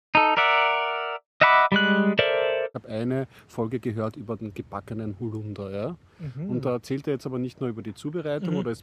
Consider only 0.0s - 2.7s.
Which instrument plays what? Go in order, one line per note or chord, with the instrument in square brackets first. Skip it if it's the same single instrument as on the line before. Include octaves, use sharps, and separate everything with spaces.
[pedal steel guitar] D#4 A4
A#4 D5 E5 F#5
D#5 E5 F#5 B5 D6
G3 G#3 F#6
A4 A#4 C5 D5 E5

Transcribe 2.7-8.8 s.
habe eine Folge gehört über den gebackenen Holunder. Ja? Und da erzählt er jetzt aber nicht nur über die Zubereitung oder es